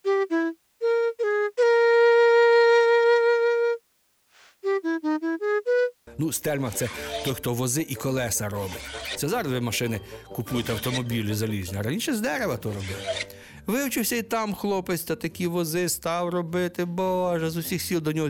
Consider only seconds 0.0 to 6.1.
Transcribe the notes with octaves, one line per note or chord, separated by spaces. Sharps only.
G4
E4
A#4
A#4
G#4
B4
A#4
G4
E4
D#4
E4
G#4
B4